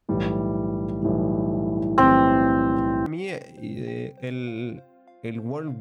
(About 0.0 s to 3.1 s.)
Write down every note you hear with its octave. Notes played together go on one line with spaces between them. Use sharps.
B1 A2 E3 G3
B1 A2 E3 G3
B1 A2 E3 G3 C4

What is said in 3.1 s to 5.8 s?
mí eh, el, el world